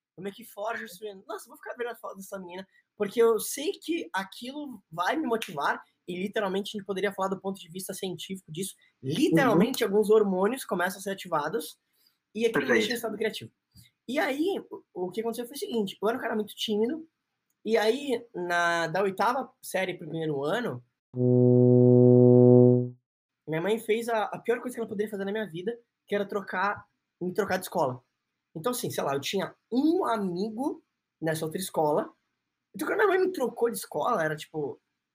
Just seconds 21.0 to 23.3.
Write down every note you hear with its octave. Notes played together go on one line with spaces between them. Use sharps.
B2